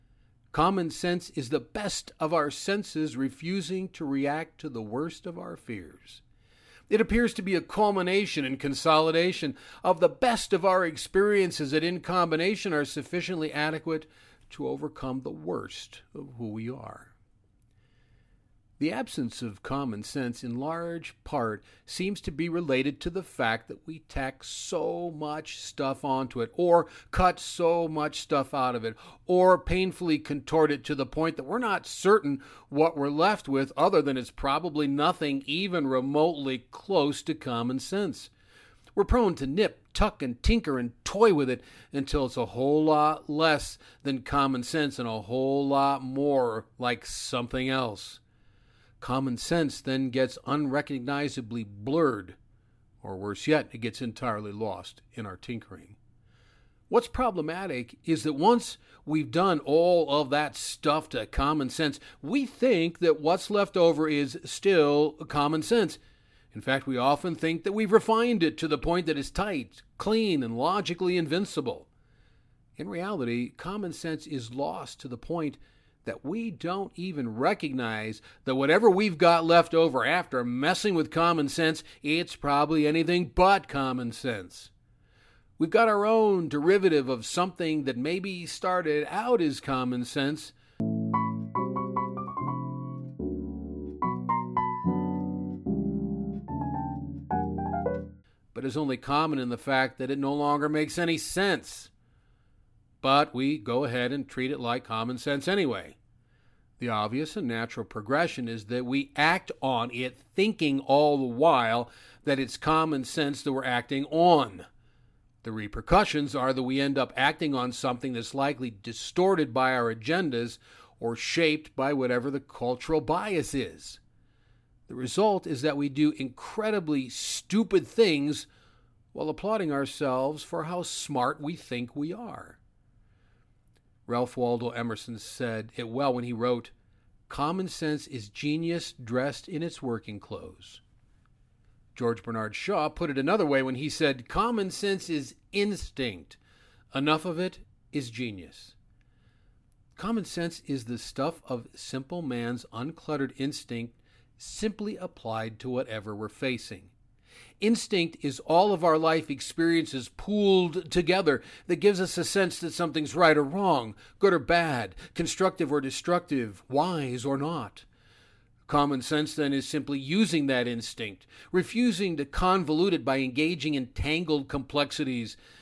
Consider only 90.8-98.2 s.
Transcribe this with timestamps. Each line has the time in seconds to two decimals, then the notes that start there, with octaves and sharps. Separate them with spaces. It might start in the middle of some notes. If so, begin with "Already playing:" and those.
Already playing: A2 E3 A3 C#4
91.14 B5 C#6
91.55 B2 G3 C4 B5 C#6
91.76 B5 C#6
91.96 B5 C#6
92.17 D6
92.27 C#6
92.37 C3 F3 A3 D4 C6
92.47 B5 C#6
93.19 D2 D3 F#3 A#3 C#4
94.02 B2 F#3 B3 B5 C#6
94.29 A#5 C6
94.57 A5 B5
94.84 F#2 D3 F#3 B3 D4
95.66 C#2 C#3 E3 G3
96.48 D#2 C#3 F3 A3 D4 A5
96.61 G#5
96.74 G5 A5
97.31 E2 B2 G3 A#3 D4 F#5 G#5
97.58 G5
97.66 G#5
97.72 F5 G5
97.86 B4 C#5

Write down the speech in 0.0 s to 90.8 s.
Common sense is the best of our senses refusing to react to the worst of our fears. It appears to be a culmination and consolidation of the best of our experiences that in combination are sufficiently adequate to overcome the worst of who we are. The absence of common sense, in large part, seems to be related to the fact that we tack so much stuff onto it, or cut so much stuff out of it, or painfully contort it to the point that we're not certain what we're left with, other than it's probably nothing even remotely close to common sense. We're prone to nip, tuck, and tinker and toy with it until it's a whole lot less than common sense and a whole lot more like something else. Common sense then gets unrecognizably blurred, or worse yet, it gets entirely lost in our tinkering. What's problematic is that once we've done all of that stuff to common sense, we think that what's left over is still common sense. In fact, we often think that we've refined it to the point that it's tight, clean, and logically invincible. In reality, common sense is lost to the point that we don't even recognize that whatever we've got left over after messing with common sense, it's probably anything but common sense. We've got our own derivative of something that maybe started out as common sense,